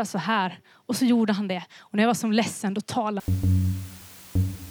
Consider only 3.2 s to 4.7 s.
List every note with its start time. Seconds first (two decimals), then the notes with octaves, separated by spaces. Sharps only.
3.28 F#2
3.43 F#2
4.35 F#2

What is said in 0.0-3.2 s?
så här. Och så gjorde han det. Och när jag var som ledsen då talade